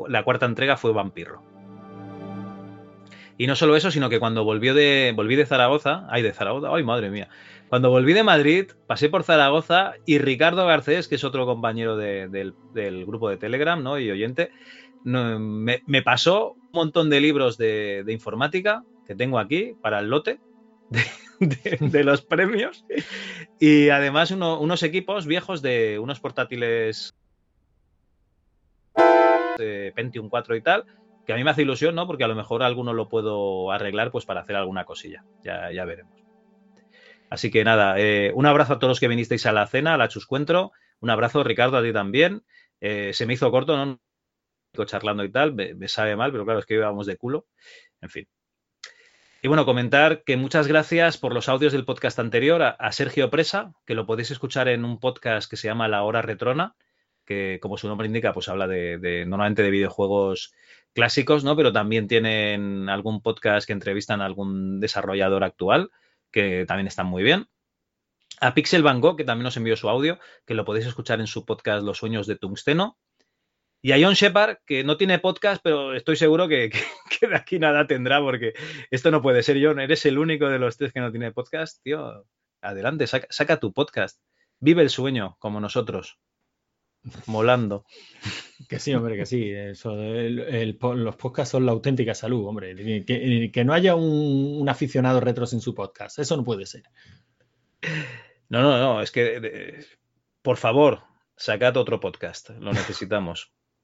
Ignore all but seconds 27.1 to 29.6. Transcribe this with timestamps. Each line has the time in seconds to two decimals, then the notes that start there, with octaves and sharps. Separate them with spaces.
28.97 E4 F4 A4 B4 E5 G5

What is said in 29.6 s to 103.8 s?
eh, Pentium 4 y tal que a mí me hace ilusión, ¿no? Porque a lo mejor alguno lo puedo arreglar pues para hacer alguna cosilla. Ya, ya veremos. Así que nada, eh, un abrazo a todos los que vinisteis a la cena, a la chuscuentro. Un abrazo, Ricardo, a ti también. Eh, se me hizo corto, ¿no? Charlando y tal, me, me sabe mal, pero claro, es que íbamos de culo. En fin. Y bueno, comentar que muchas gracias por los audios del podcast anterior a, Sergio Presa, que lo podéis escuchar en un podcast que se llama La Hora Retrona, que como su nombre indica, pues habla de, de normalmente de videojuegos clásicos, ¿no? Pero también tienen algún podcast que entrevistan a algún desarrollador actual, que también están muy bien. A Pixel Van Gogh, que también nos envió su audio, que lo podéis escuchar en su podcast Los Sueños de Tungsteno. Y a John Shepard, que no tiene podcast, pero estoy seguro que, que, que, de aquí nada tendrá, porque esto no puede ser, John. Eres el único de los tres que no tiene podcast, tío. Adelante, saca, saca tu podcast. Vive el sueño, como nosotros. Molando. Que sí, hombre, que sí. Eso, el, el, los podcasts son la auténtica salud, hombre. Que, que no haya un, un, aficionado retro sin su podcast. Eso no puede ser. No, no, no. Es que, por favor, sacad otro podcast. Lo necesitamos.